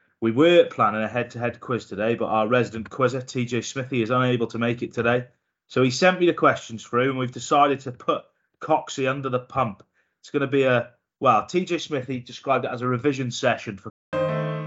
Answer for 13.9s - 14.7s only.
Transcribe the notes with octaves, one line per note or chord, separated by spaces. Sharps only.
D#3 C5
A3